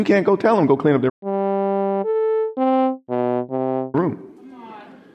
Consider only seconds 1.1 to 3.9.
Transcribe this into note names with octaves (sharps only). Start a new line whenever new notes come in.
G3
A4
C4
B2
C3